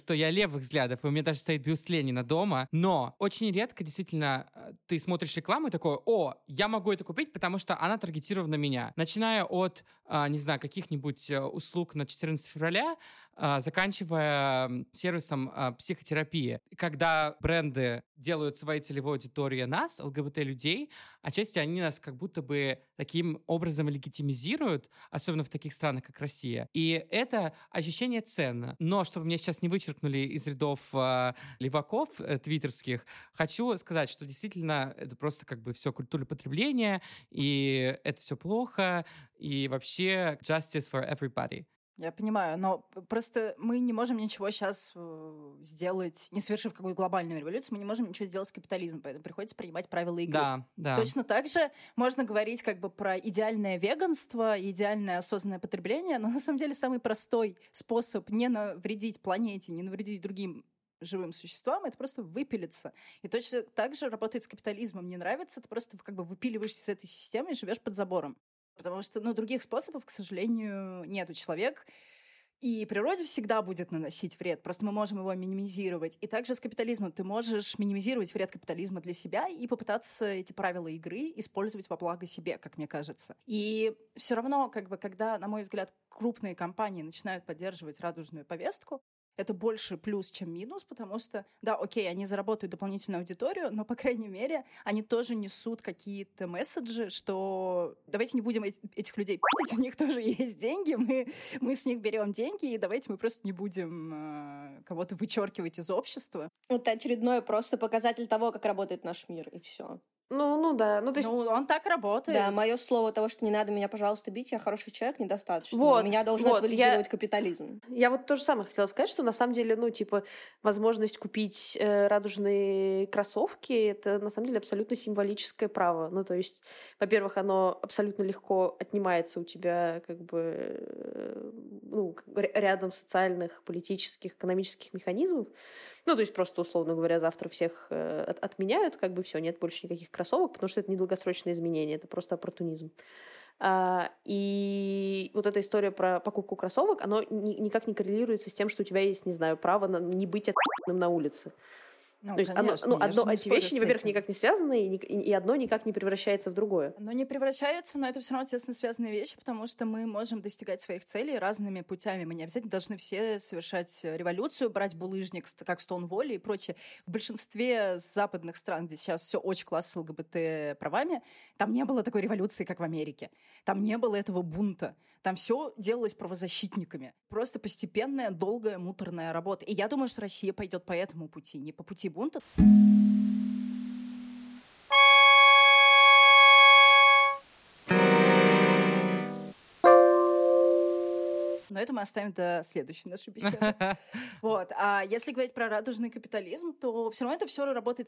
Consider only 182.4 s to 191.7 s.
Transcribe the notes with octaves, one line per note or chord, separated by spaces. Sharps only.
G#3 B3
C#5 G#5 C#6
D#3 F#3 G3 B3 C4 A#4 C5
F4 C5 D5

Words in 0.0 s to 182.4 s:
что я левых взглядов, и у меня даже стоит бюст Ленина дома, но очень редко действительно э, ты смотришь рекламу и такой, о, я могу это купить, потому что она таргетирована на меня. Начиная от, э, не знаю, каких-нибудь услуг на 14 февраля, заканчивая сервисом психотерапии. Когда бренды делают своей целевой аудиторией нас, ЛГБТ-людей, отчасти они нас как будто бы таким образом легитимизируют, особенно в таких странах, как Россия, Россия. И это ощущение ценно. Но чтобы меня сейчас не вычеркнули из рядов э, леваков э, твиттерских, хочу сказать, что действительно это просто как бы все культура потребления, и это все плохо, и вообще justice for everybody. Я понимаю, но просто мы не можем ничего сейчас э, сделать, не совершив какую-то глобальную революцию, мы не можем ничего сделать с капитализмом, поэтому приходится принимать правила игры. Да, да. Точно так же можно говорить как бы про идеальное веганство, идеальное осознанное потребление, но на самом деле самый простой способ не навредить планете, не навредить другим живым существам, это просто выпилиться. И точно так же работает с капитализмом. Не нравится, ты просто как бы выпиливаешься из этой системы и живешь под забором. Потому что, ну, других способов, к сожалению, нету. Человек и природе всегда будет наносить вред, просто мы можем его минимизировать. И также с капитализмом ты можешь минимизировать вред капитализма для себя и попытаться эти правила игры использовать во благо себе, как мне кажется. И все равно, как бы, когда, на мой взгляд, крупные компании начинают поддерживать радужную повестку, это больше плюс, чем минус, потому что, да, окей, они заработают дополнительную аудиторию, но, по крайней мере, они тоже несут какие-то месседжи, что давайте не будем этих людей пить, у них тоже есть деньги, мы, мы с них берем деньги, и давайте мы просто не будем э, кого-то вычеркивать из общества. Это очередной просто показатель того, как работает наш мир, и все. Ну, ну да. Ну, то есть... ну, он так работает. Да, мое слово того, что не надо меня, пожалуйста, бить, я хороший человек, недостаточно. Вот, меня должен вот, валидировать я... капитализм. Я вот то же самое хотела сказать, что на самом деле, ну, типа, возможность купить э, радужные кроссовки, это на самом деле абсолютно символическое право. Ну, то есть, во-первых, оно абсолютно легко отнимается у тебя, как бы, э, ну, рядом социальных, политических, экономических механизмов. Ну, то есть, просто, условно говоря, завтра всех э, от отменяют, как бы все, нет больше никаких кроссовок, потому что это не долгосрочное изменение, это просто оппортунизм. А, и вот эта история про покупку кроссовок, оно никак не коррелируется с тем, что у тебя есть, не знаю, право на, не быть отъебанным на улице. Ну, То есть конечно, оно, ну, одно, эти вещи, во-первых, никак не связаны, и, и одно никак не превращается в другое. Оно не превращается, но это все равно тесно связанные вещи, потому что мы можем достигать своих целей разными путями. Мы не обязательно должны все совершать революцию, брать булыжник, как Стоунволли и прочее. В большинстве западных стран, где сейчас все очень классно с ЛГБТ правами, там не было такой революции, как в Америке. Там не было этого бунта. Там все делалось правозащитниками. Просто постепенная, долгая, муторная работа. И я думаю, что Россия пойдет по этому пути, не по пути бунта,